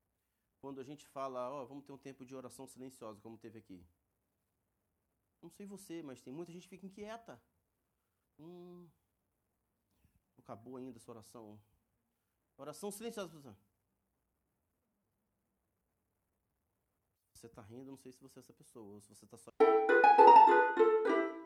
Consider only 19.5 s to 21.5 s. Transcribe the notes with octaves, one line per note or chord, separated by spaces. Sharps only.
E4 A4 G5
F4 G#4 B4
G#5
F4 G#4 B4 A5
A#5
A5
F4 G#4 B4
F4 A4
E4 G4 B4